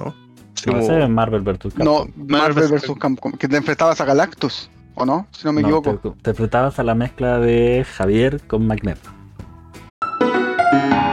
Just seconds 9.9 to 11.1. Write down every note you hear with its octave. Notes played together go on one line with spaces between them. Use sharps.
E6
B3
F#4
F5
C#3
E2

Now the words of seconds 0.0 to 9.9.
No, Como- ese es Marvel vs. Capcom. No, Marvel vs. Capcom, que te enfrentabas a Galactus, ¿o no? Si no me No, equivoco. Te, te enfrentabas a la mezcla de Javier con Magneto.